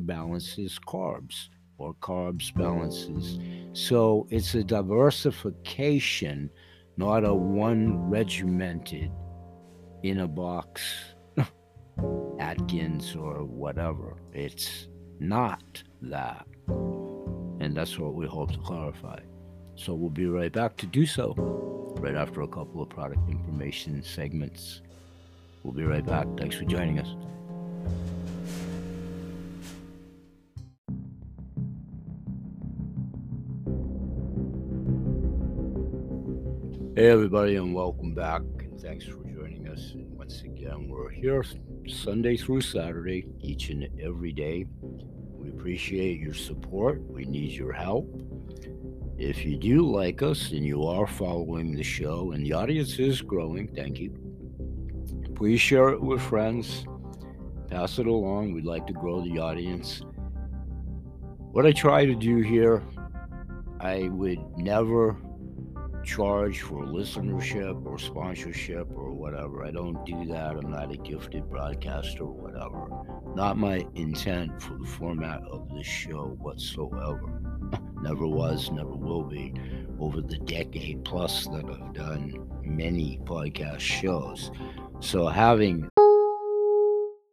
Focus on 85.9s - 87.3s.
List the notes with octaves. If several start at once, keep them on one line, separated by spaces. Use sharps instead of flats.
G#4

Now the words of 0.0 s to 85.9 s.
balances carbs or carbs balances. So it's a diversification not a one regimented in a box Atkins or whatever. It's not that. And that's what we hope to clarify. So we'll be right back to do so right after a couple of product information segments. We'll be right back. Thanks for joining us. Hey, everybody, and welcome back. And thanks for us. And once again, we're here Sunday through Saturday, each and every day. We appreciate your support. We need your help. If you do like us and you are following the show, and the audience is growing, thank you. Please share it with friends. Pass it along. We'd like to grow the audience. What I try to do here, I would never charge for listenership or sponsorship or whatever. I don't do that. I'm not a gifted broadcaster or whatever. Not my intent for the format of this show whatsoever. never was, never will be. Over the decade plus that I've done many podcast shows. So, having